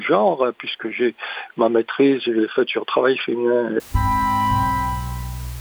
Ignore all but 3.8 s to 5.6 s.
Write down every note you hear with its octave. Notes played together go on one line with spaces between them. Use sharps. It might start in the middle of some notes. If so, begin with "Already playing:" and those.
G#2 C4 G5 B5
B1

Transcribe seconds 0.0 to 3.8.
genre, puisque j'ai ma maîtrise, j'ai fait sur travail féminin